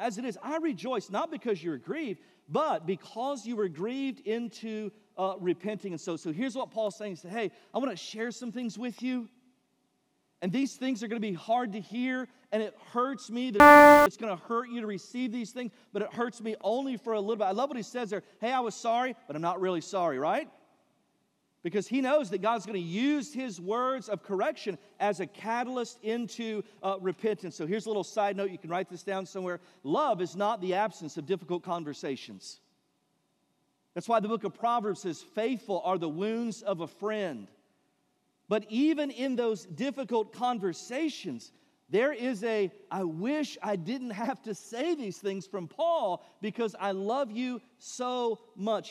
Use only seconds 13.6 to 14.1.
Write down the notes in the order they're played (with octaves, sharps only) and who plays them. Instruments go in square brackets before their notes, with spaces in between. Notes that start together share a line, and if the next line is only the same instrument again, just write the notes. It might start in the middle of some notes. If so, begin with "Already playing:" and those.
Already playing: [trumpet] D4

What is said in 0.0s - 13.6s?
As it is, I rejoice, not because you were grieved, but because you were grieved into uh, repenting. And so, so here's what Paul's saying. He said, Hey, I want to share some things with you. And these things are going to be hard to hear, and it hurts me that